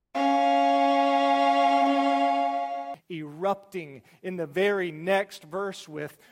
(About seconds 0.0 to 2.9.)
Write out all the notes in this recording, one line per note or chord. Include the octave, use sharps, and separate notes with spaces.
C#4 F5